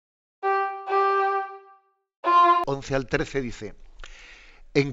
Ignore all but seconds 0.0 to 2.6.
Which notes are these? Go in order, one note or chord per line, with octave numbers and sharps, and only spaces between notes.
G4
G4
F4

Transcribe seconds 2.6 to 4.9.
11 al 13, dice, en